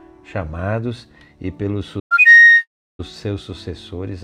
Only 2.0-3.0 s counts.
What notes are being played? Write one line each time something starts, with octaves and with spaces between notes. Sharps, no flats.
F6
D#7
A#6